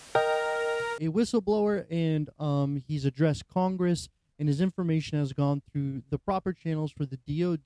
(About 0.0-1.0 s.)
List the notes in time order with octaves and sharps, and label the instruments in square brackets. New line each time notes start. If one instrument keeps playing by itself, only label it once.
[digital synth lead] A#4 [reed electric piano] D#5 G5